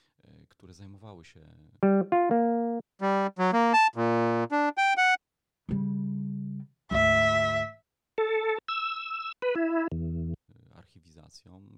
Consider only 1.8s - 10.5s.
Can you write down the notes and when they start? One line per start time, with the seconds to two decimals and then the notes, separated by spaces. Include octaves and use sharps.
1.83 G3
2.12 F4
2.31 A#3
3.01 G3
3.39 F#3
3.53 A#3
3.73 A5
3.96 A#2
4.52 D4
4.78 G5
4.97 F#5
5.69 C#3 G3
6.91 D2 G#2 E5
8.18 A4
8.68 E6
9.42 B4
9.55 E4
9.92 E2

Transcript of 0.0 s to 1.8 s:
y, które zajmowały się